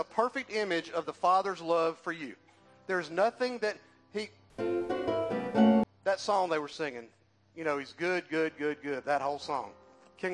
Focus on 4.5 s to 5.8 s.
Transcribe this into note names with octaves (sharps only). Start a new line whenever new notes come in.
C4 F4 A4
C4 D4 F#4 C5 F#5
E4 A#4
C#3 G3 B3 G4
A3 A#3 C#4 F#4 E5 F#5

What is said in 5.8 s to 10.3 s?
that song they were singing, you know, he's good, good, good, good, that whole song. King